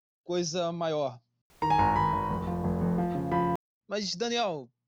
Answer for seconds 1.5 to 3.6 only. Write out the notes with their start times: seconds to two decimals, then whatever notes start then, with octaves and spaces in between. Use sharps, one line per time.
1.62 D#3 A#5
1.70 G#5
1.79 G#1 A#5
1.96 G#1 B5
2.13 G#1
2.29 F1
2.47 F3
2.64 F1
2.81 F2
2.98 F3
3.15 C#3
3.31 F3 B5